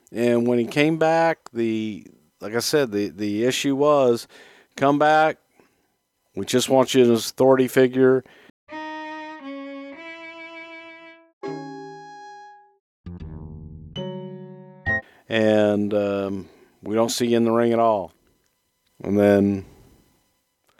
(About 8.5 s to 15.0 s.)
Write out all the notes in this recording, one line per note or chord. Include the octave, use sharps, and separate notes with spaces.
D#4
C#4
E4
D#3 C#4 E4 G4 G#5
F2
F1 D#2
D3 F#3 G3 F#7
F2 A2 A3 C5 E5 G5 A#6